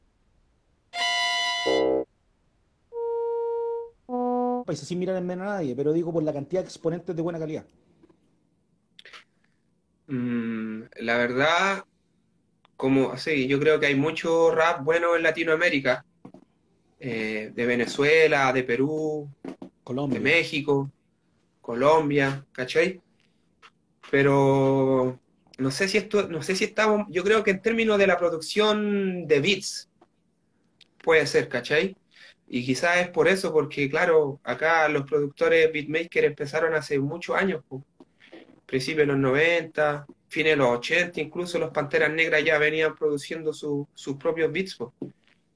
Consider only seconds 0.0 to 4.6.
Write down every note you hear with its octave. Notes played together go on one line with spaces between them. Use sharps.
F5 B5
C2
A#4
B3